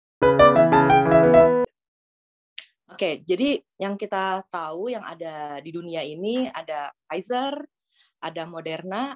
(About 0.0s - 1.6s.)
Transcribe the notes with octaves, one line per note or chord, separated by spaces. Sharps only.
C#3 B4
B3 D5
E3 E5
C#3 A5
C#3 G5
E3
E5
B3
E5
B3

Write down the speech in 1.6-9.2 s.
dok? Oke, jadi yang kita tahu yang ada di dunia ini ada Pfizer, ada Moderna,